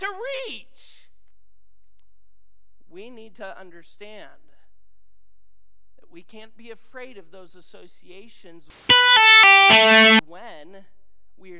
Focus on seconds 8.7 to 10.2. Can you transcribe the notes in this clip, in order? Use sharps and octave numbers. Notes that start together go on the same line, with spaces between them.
B4
A4
G4
A3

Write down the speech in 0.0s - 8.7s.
to reach. We need to understand that we can't be afraid of those associations